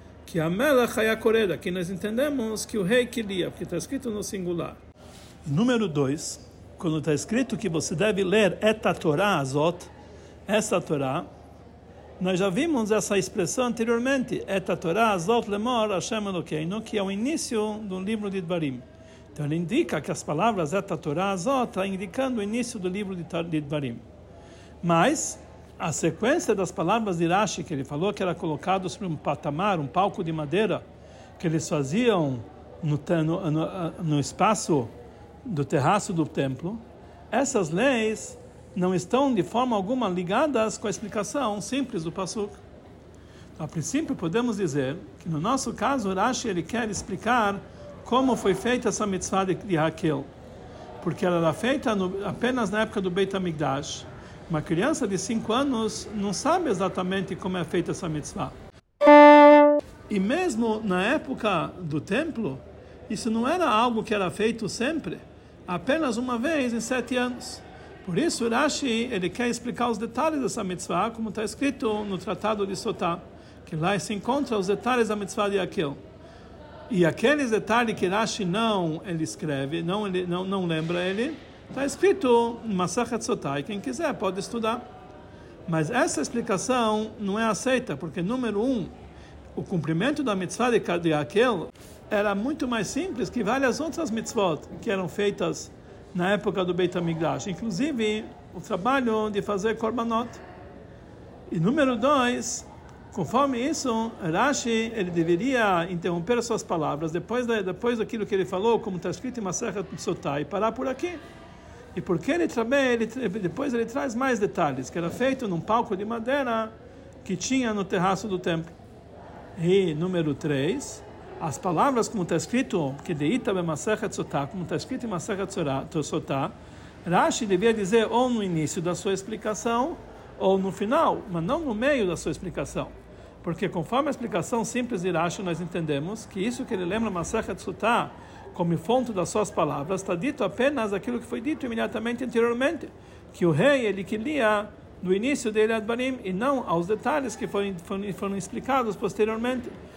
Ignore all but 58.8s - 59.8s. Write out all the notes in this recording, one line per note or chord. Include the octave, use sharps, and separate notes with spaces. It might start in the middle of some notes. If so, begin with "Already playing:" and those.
D4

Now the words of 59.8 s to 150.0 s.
E mesmo na época do templo, isso não era algo que era feito sempre, apenas uma vez em sete anos. Por isso, Rashi ele quer explicar os detalhes dessa mitzvah, como está escrito no Tratado de Sotá, que lá se encontra os detalhes da mitzvah de Aquel. E aqueles detalhes que Rashi não ele escreve, não ele não, não lembra ele, está escrito em Masachat Sotai. Quem quiser pode estudar. Mas essa explicação não é aceita, porque número um, o cumprimento da mitzvah de aquel era muito mais simples que várias outras mitzvot que eram feitas na época do Beit HaMikdash, inclusive o trabalho de fazer korbanot. E número dois, Conforme isso, Rashi ele deveria interromper as suas palavras depois da, depois daquilo que ele falou, como está escrito em Masechet Sotai, e parar por aqui. E porque ele também ele, depois ele traz mais detalhes, que era feito num palco de madeira que tinha no terraço do templo. E número 3, as palavras como está escrito, que deita Masechet Sotá, como está escrito em Masechet Sotá, Rashi devia dizer ou no início da sua explicação ou no final, mas não no meio da sua explicação. Porque conforme a explicação simples de Rashi, nós entendemos que isso que ele lembra Masachat Sutah como fonte das suas palavras está dito apenas aquilo que foi dito imediatamente anteriormente, que o rei ele que lia no início dele Adbarim e não aos detalhes que foram, foram, foram explicados posteriormente,